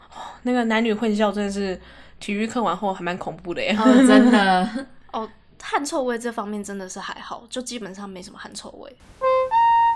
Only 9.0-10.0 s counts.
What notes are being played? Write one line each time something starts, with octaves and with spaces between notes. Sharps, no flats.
C5
A#5